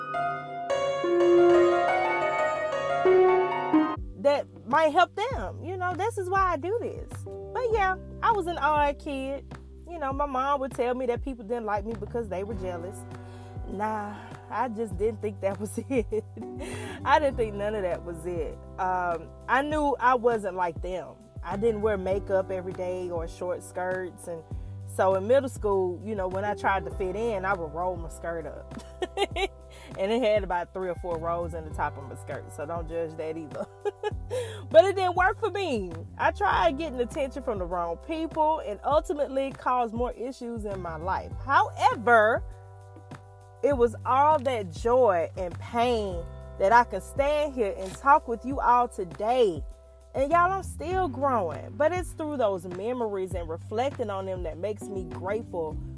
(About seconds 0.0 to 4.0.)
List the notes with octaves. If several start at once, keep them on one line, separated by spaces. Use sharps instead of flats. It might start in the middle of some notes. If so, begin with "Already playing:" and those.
Already playing: D#6 F#6
F5
C#5
F4
C#5
F5
C#5
D#5
F5
F#5
A5
D#5
D#5
D#5
C#5
F5
F#4 F#5
A5
A#5
D#4 C6